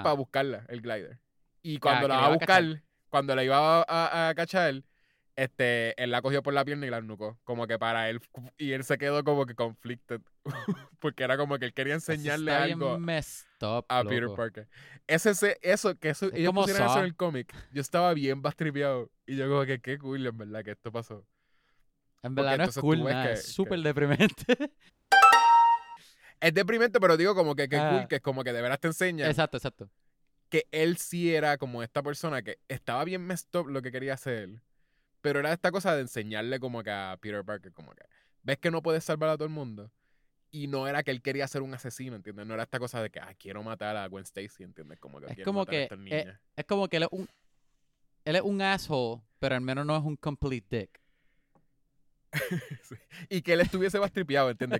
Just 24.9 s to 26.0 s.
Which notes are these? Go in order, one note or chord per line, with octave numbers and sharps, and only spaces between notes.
G5
E6
A#5